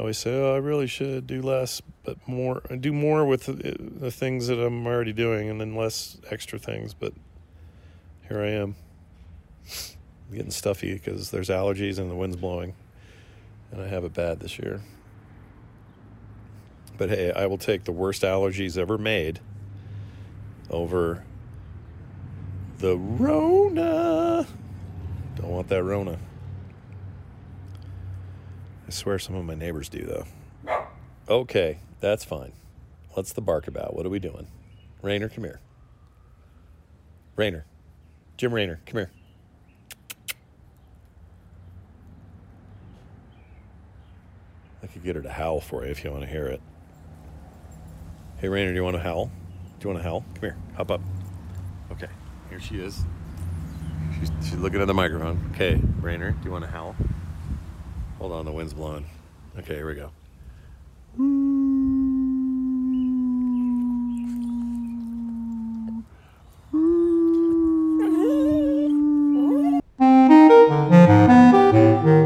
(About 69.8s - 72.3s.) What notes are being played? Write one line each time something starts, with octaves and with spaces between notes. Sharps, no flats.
C4
D#4
A#4
D3
F3
G#2
B3
G4
A2
D#3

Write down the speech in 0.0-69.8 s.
always say, oh, I really should do less, but more, do more with the, the things that I'm already doing and then less extra things. But here I am getting stuffy because there's allergies and the wind's blowing. And I have it bad this year. But hey, I will take the worst allergies ever made over the Rona. Don't want that Rona. I swear some of my neighbors do, though. Okay, that's fine. What's the bark about? What are we doing? Rainer, come here. Rainer. Jim Rainer, come here. I could get her to howl for you if you want to hear it. Hey, Rainer, do you want to howl? Do you want to howl? Come here. Hop up. Okay, here she is. She's, she's looking at the microphone. Okay, Rainer, do you want to howl? Hold on, the wind's blowing. Okay, here we go.